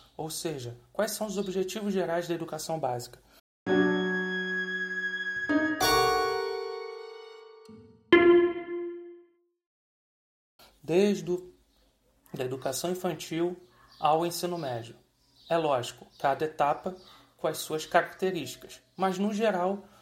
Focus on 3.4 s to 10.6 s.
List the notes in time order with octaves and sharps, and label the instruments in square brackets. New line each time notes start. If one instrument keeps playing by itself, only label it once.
[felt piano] F#3 D4 F#4 [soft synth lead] G#6
[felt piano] D#4
[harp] G4 A4 A#4 [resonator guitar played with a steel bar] F#5 [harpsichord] A#5 C#6 D6
[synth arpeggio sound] F4 C6